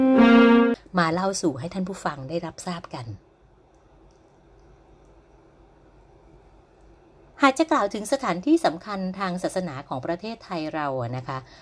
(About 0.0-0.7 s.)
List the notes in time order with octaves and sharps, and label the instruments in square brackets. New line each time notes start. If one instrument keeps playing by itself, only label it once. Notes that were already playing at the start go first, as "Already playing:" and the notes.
Already playing: [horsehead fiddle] C4
[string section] A#3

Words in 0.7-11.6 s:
มาเล่าสู่ให้ท่านผู้ฟังได้รับทราบกันหากจะกล่าวถึงสถานที่สำคัญทางศาสนาของประเทศไทยเราอะนะคะ